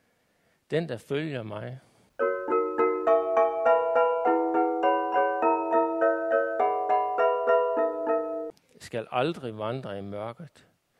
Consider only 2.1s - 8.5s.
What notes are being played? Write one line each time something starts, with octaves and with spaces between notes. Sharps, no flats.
F#4 A#4 C#5
D#4 F#4 A#4
D#4 F#4 A#4
A#4 E5 G#5 C#6
A#4 E5 G#5 C#6
B4 E5 G#5 B5
B4 E5 G#5 B5
E4 G#4 B4 F#5
E4 G#4 B4 F#5
G#4 C#5 F#5 B5
G#4 C#5 F#5 B5
E4 A#4 E5 A#5
E4 A#4 E5 A#5
A#4 C#5 E5
A#4 C#5 E5
G#4 D#5 F#5 B5
G#4 D#5 F#5 B5
G#4 B4 E5 B5
G#4 B4 E5 B5
D#4 A#4 E5
D#4 A#4 E5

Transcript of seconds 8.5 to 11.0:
skal aldrig vandre i mørket,